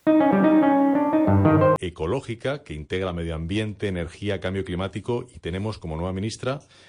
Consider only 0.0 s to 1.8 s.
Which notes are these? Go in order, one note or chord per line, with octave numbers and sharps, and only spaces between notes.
D#4
C#4
G3
D#4
C#4
D4
D#4
G2
D#3
C5